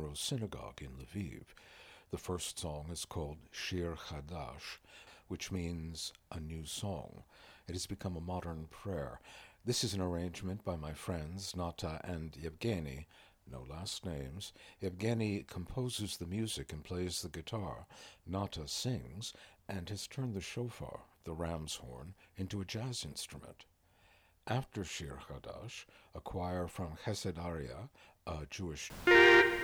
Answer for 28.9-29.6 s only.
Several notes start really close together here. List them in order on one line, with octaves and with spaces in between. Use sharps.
F4 A#4 G4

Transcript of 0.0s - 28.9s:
Rose Synagogue in Lviv. The first song is called Shir Chadash, which means a new song. It has become a modern prayer. This is an arrangement by my friends Nata and Yevgeny, no last names. Yevgeny composes the music and plays the guitar. Nata sings and has turned the shofar, the ram's horn, into a jazz instrument after Shir Hadash, a choir from Chesed Arya, a Jewish